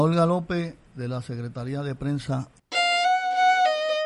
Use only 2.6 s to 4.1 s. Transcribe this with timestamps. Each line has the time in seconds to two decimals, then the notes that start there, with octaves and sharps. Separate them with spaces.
2.73 F5
3.04 F#5
3.35 F#5
3.65 D#5